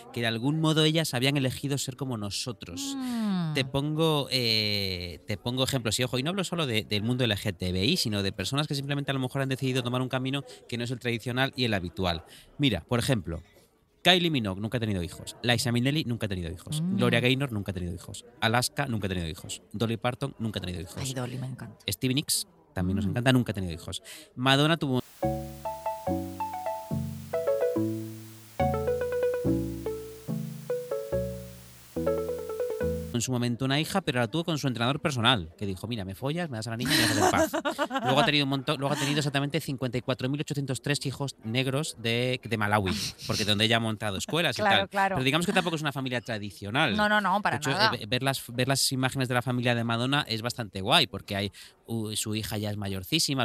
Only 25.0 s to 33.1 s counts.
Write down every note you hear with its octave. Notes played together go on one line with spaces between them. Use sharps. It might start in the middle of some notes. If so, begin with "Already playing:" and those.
C#2 C#3 A3 E4 C#5 F#5
E5 A5
E5 A5
F#2 F#3 C#4 E4 C#5 F#5
A5
F#5
E5 A5
F#2 C#3 E3 A3
B4 E5
A4 C#5
B4 E5
A2 A3 E4
E2 C#3 A3 C#5 F#5
A4
B4
B4
B4
B4
B4
C#2 B2 F#3 C#4 E4
A4
C#3 E3 A3
B4
A4 C#5
C#2 B2 F#3 A4 C#5
E2 E3 B3 E4 B4
A4 C#5
A4
B4
A4
A4
B4
A4
E2 E3 A3 B4